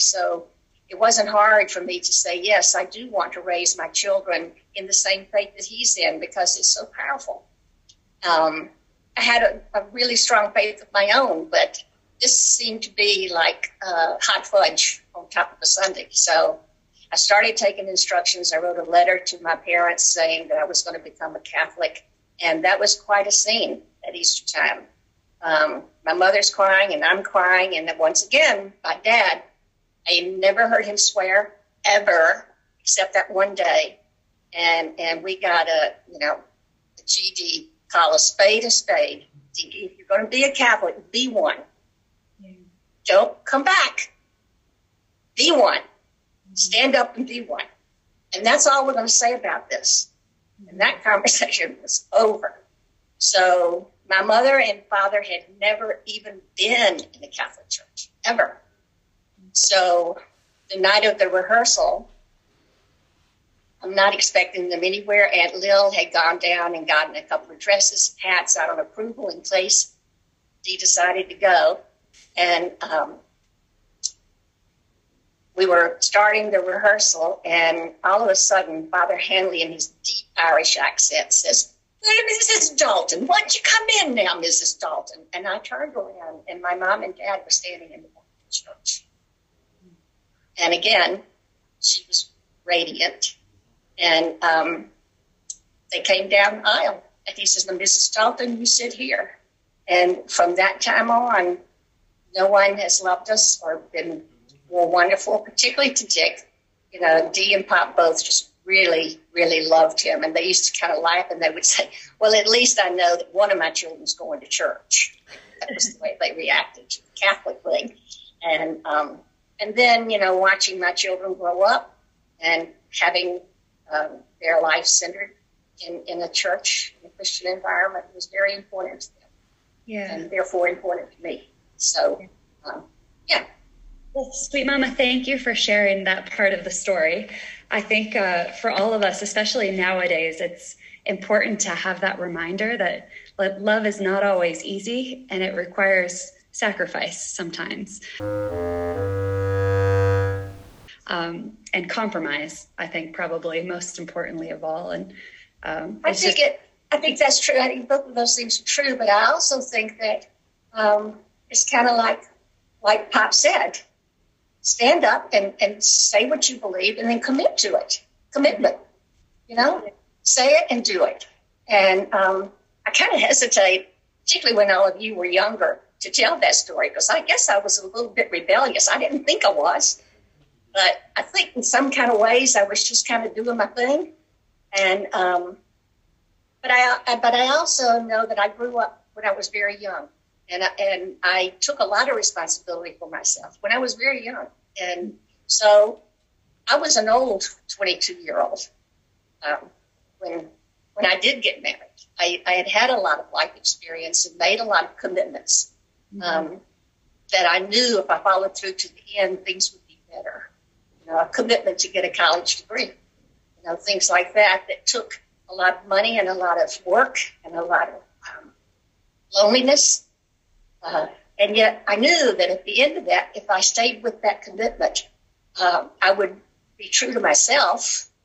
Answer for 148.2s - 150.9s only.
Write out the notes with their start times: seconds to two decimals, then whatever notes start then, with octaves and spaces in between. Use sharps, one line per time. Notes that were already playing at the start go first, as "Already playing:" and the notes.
Already playing: G#2
148.49 F2
148.94 G2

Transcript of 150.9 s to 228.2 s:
um, and compromise. I think probably most importantly of all. And um, I think just, it. I think that's true. I think both of those things are true. But I also think that um, it's kind of like like Pop said stand up and, and say what you believe and then commit to it. Commitment, you know, say it and do it. And um, I kind of hesitate, particularly when all of you were younger, to tell that story because I guess I was a little bit rebellious. I didn't think I was, but I think in some kind of ways I was just kind of doing my thing. And um, but I but I also know that I grew up when I was very young and I, and I took a lot of responsibility for myself when I was very young, and so I was an old 22 year old um, when when I did get married. I, I, had had a lot of life experience and made a lot of commitments. Um, that I knew if I followed through to the end, things would be better. You know, a commitment to get a college degree, you know, things like that that took a lot of money and a lot of work and a lot of um, loneliness uh, and yet I knew that at the end of that, if I stayed with that commitment, uh, I would be true to myself,